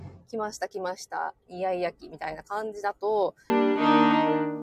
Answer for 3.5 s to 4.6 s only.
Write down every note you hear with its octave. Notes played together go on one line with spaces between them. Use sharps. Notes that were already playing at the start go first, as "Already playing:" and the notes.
Already playing: G3 A#3 D4
D#3 A#3 D4 D#4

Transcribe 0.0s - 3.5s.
来ました、来ました、いやいやきみたいな感じだと、